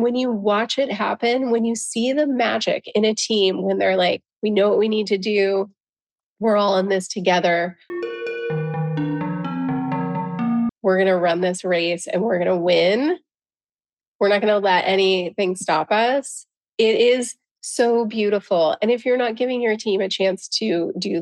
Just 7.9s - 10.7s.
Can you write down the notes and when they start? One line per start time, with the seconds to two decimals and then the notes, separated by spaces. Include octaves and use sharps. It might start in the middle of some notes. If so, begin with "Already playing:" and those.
Already playing: F4
8.03 A#4
8.27 A#4
8.50 D#3
8.74 D#3
8.97 D4
9.21 F3
9.44 C4
9.69 D3
9.92 F3
10.15 F3
10.39 A#3